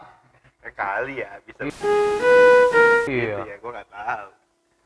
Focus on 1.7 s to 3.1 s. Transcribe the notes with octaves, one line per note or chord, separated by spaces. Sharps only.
G#4
B4
A#4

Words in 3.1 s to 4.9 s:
begitu ya, gue nggak tahu.